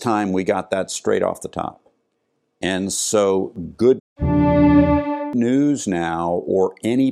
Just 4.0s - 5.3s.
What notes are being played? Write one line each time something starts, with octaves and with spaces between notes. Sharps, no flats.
E2 C#3 F3 D4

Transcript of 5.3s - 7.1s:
news now, or any